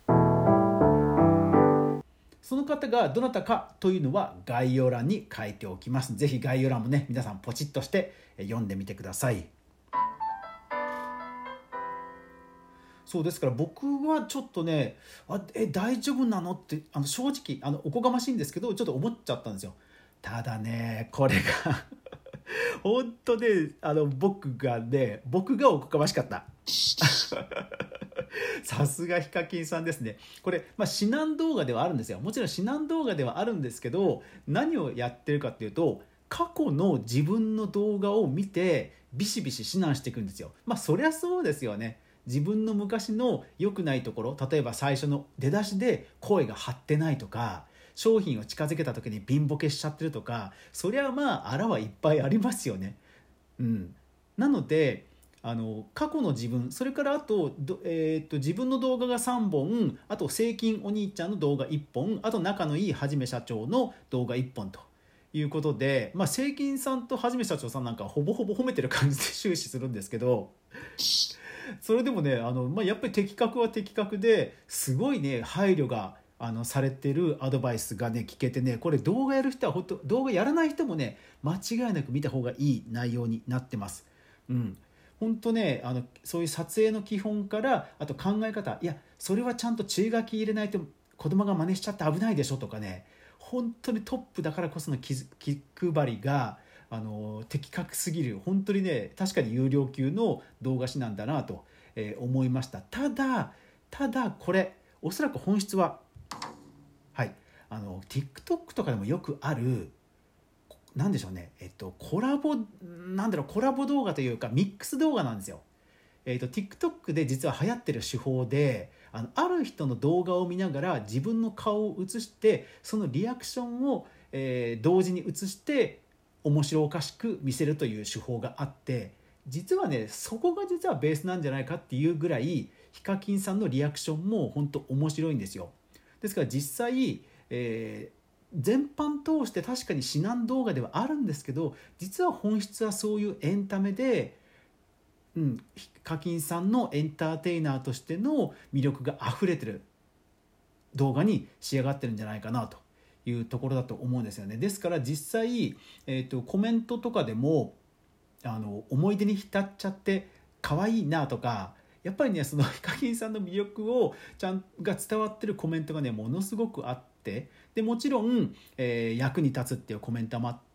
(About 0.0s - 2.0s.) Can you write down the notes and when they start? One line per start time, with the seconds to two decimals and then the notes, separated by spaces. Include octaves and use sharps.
0.08 E2 B2 A3 E4
0.45 A2 G3 E4
0.81 D2 D3 A3
1.17 G2 E3 G3
1.53 D3 B3 D4 G4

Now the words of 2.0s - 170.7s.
その方がどなたかというのは概要欄に書いておきます。ぜひ概要欄もね、皆さんポチッとして読んでみてください。そうですから僕はちょっとね、あえ、大丈夫なの？って、あの正直あの、おこがましいんですけど、ちょっと思っちゃったんですよ。ただね、これが本当ね、あの、僕がね、僕がおこがましかった。さすがヒカキンさんですね。これ、まあ、指南動画ではあるんですよ。もちろん指南動画ではあるんですけど、何をやってるかっていうと、過去の自分の動画を見て、ビシビシ指南していくんですよ。まあ、そりゃそうですよね。自分の昔の良くないところ、例えば最初の出だしで声が張ってないとか、商品を近づけた時に貧乏けしちゃってるとか、そりゃまあ、あらはいっぱいありますよね。うん。なので、あの過去の自分それからあと,、えー、と自分の動画が3本あと正金お兄ちゃんの動画1本あと仲のいいはじめ社長の動画1本と いうことで、まあ、正金さんとはじめ社長さんなんかほぼほぼ褒めてる感じで終始するんですけどそれでもねあの、まあ、やっぱり的確は的確ですごいね配慮があのされてるアドバイスがね聞けてねこれ動画やる人は本当動画やらない人もね間違いなく見た方がいい内容になってます。うん本当ねあのそういう撮影の基本からあと考え方いやそれはちゃんと注意書き入れないと子供が真似しちゃって危ないでしょとかね本当にトップだからこその気気配りがあの的確すぎる本当にね確かに有料級の動画誌なんだなと、えー、思いました。ただただこれおそらく本質ははい あの TikTok とかでもよくある なんでしょうね、えっと、コラボ、なんだろう、コラボ動画というか、ミックス動画なんですよ。えっと、TikTok で実は流行ってる手法で、あの、ある人の動画を見ながら自分の顔を映して、そのリアクションを、えー、同時に映して、面白おかしく見せるという手法があって、実はね、そこが実はベースなんじゃないかっていうぐらい、ヒカキンさんのリアクションも本当面白いんですよ。ですから実際、えー全般通して確かに指南動画ではあるんですけど実は本質はそういうエンタメで、うん、ヒカキンさんのエンターテイナーとしての魅力が溢れてる動画に仕上がってるんじゃないかなというところだと思うんですよね。ですから実際、えーと、コメントとかでもあの思い出に浸っちゃって可愛いなとかやっぱりねそのヒカキンさんの魅力をちゃんが伝わってるコメントがねものすごくあってでもちろん、えー、役に立つっていうコメントも